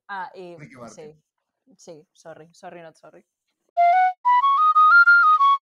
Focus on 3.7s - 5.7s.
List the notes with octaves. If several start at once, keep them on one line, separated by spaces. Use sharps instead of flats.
F5
F#5
B5
C#6
D#6
D#6
F6
F6
D#6
C#6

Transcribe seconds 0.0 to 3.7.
Ah, y... Ricky Martin. Sí, sí, sorry, sorry, not sorry.